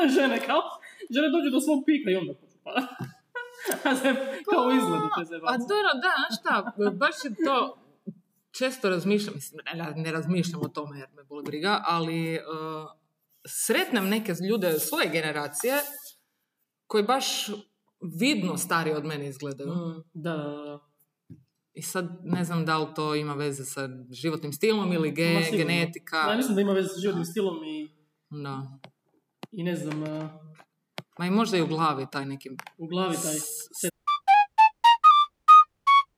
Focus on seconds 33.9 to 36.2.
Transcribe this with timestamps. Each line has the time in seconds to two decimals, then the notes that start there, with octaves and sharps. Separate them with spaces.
34.07 D6
34.28 G5
34.33 G#5
34.58 A5
34.84 A#5
35.04 D#6
35.10 D6
35.48 D#6
35.87 C#6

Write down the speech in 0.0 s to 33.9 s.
žene kao, žene dođu do svog pika i onda počnu padati. Kao izgledu te A zebacije. dobro, da, šta, baš je to, često razmišljam, mislim, ne, ne razmišljam o tome jer me boli briga, ali uh, sretnem neke ljude svoje generacije koji baš vidno stariji od mene izgledaju. Mm, da. I sad ne znam da li to ima veze sa životnim stilom ili ge- Ma, genetika. Ja mislim da ima veze sa životnim stilom i, Da. i ne znam, uh, Ma i možda i u glavi taj neki u glavi taj setup.